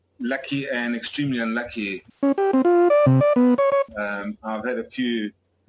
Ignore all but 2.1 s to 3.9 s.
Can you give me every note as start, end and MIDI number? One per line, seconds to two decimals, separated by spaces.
2.23 2.32 61
2.38 2.51 67
2.53 2.62 60
2.65 2.88 65
2.90 3.06 74
3.06 3.20 48
3.21 3.33 74
3.36 3.54 59
3.58 3.70 73
3.72 3.82 73